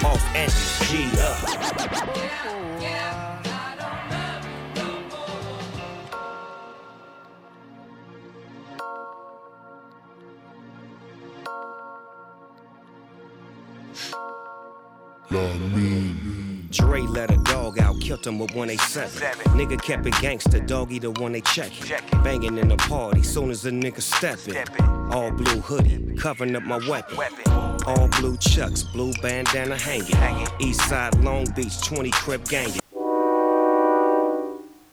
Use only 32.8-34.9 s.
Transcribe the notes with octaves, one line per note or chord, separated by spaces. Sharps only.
D4 D#4 F#4 G4 B4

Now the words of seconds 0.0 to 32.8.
Los Angeles G'd up. Dre let a dog out, killed him with 187. Nigga kept it gangster, doggy the one they checkin'. Banging in the party, soon as a nigga steppin'. All blue hoodie, covering up my weapon. All blue chucks, blue bandana hanging. East side Long Beach, 20 crib gangin'.